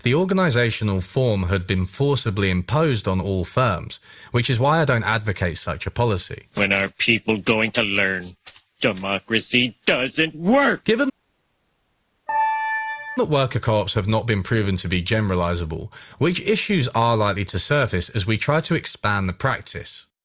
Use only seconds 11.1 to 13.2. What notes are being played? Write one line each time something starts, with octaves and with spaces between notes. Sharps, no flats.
D5 A5